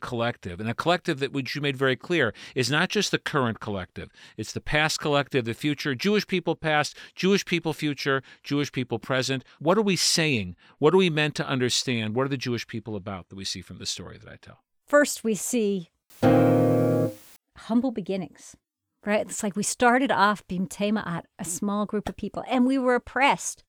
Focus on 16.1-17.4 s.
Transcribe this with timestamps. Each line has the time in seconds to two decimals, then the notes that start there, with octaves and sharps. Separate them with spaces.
16.23 A#2 D#3 E3 C4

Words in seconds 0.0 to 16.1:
collective, and a collective that, which you made very clear, is not just the current collective, it's the past collective, the future, Jewish people past, Jewish people future, Jewish people present. What are we saying? What are we meant to understand? What are the Jewish people about that we see from the story that I tell? First, we see